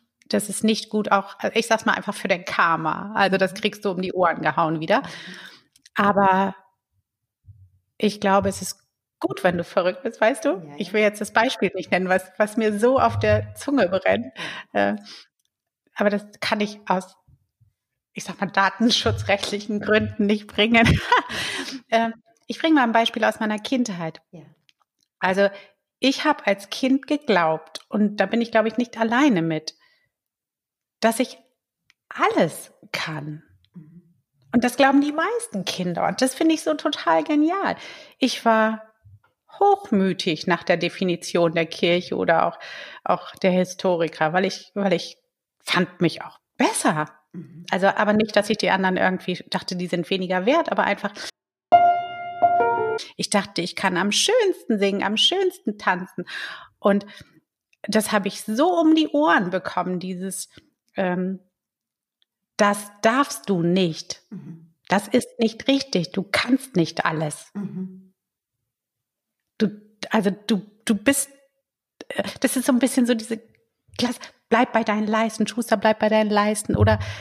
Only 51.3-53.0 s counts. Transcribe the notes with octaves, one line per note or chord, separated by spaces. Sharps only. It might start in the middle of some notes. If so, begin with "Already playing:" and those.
F5
F5
A#4
A4